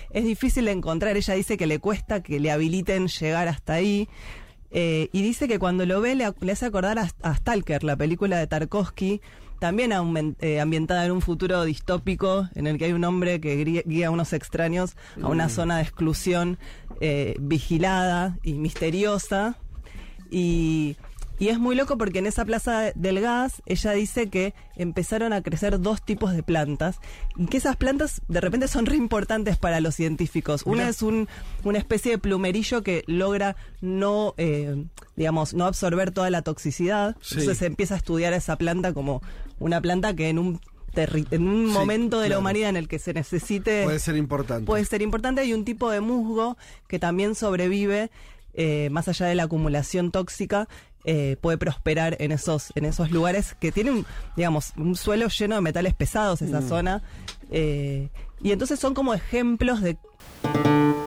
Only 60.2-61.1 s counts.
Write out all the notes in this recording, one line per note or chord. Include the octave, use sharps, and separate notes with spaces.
D3
D3
D3